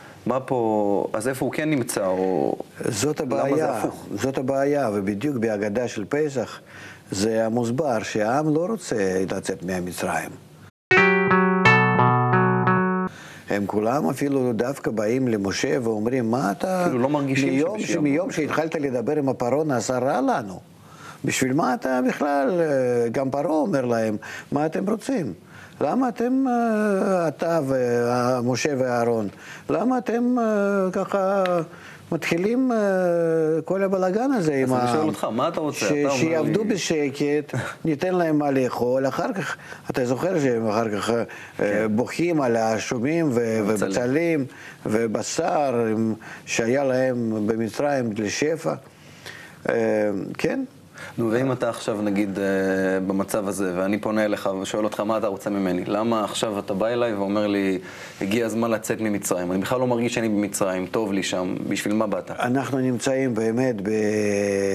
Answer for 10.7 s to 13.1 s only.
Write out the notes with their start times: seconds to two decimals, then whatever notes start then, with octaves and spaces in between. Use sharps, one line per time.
10.91 F#4
10.97 F#3 G4
11.31 F#3
11.65 B2 A4
11.99 B2
12.33 F#3
12.67 F#3